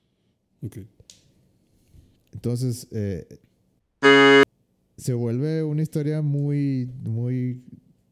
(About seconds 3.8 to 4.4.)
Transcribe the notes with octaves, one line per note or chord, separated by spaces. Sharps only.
C#3 G#4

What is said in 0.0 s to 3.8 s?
Ok. Entonces, eh,